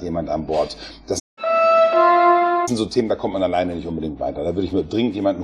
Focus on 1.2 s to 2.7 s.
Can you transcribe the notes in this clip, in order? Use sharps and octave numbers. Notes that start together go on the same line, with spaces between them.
E5
F4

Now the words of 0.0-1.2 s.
jemand an Bord. Das